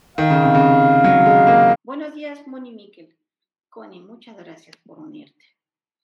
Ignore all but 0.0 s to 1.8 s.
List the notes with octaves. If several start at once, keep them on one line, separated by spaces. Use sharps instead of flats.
D#3 F5
C#3
C3
C#3
F#3
G#3
A#3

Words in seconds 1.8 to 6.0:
Buenos días, Moni Miquel. Connie, muchas gracias por unirte.